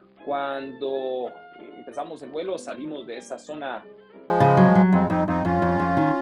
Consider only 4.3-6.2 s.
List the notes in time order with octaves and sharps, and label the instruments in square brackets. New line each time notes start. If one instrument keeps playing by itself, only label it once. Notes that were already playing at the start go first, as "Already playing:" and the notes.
Already playing: [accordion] F3 G#3
[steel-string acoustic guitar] C#3
F#3
F#3
[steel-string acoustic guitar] F2 [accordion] G#3 C4
[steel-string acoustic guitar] F2 [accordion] C4 D#4
[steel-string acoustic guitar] F2 [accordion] C4 D#4
[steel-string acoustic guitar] F2 [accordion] C#4 F4
[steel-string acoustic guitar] F2
F2
D#3